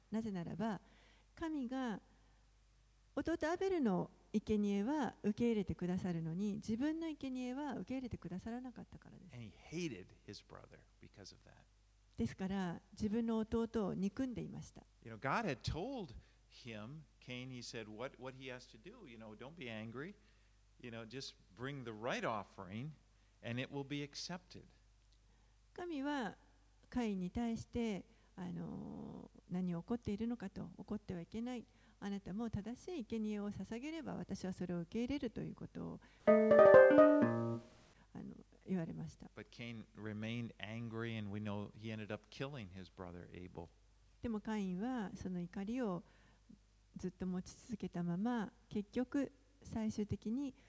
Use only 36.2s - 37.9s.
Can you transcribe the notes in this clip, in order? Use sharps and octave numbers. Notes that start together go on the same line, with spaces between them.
A3 D#5
D5
G4 D#5
D5
C5
D4
D#5
A#2